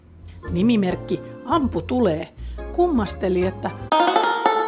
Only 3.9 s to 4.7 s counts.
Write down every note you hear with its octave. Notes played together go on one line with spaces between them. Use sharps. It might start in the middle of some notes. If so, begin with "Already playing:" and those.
D#4
F4
F#4
A4
A#4
A4